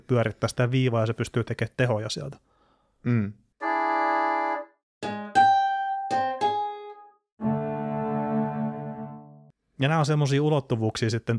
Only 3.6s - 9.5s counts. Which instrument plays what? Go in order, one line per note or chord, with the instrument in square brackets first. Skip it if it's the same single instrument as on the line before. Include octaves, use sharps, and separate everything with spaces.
[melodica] D4 E4 G#4 D5
[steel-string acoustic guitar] G#3
G5
C4
G#4
[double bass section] D3 A3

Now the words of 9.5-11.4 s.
Ja nämä on semmoisia ulottuvuuksia sitten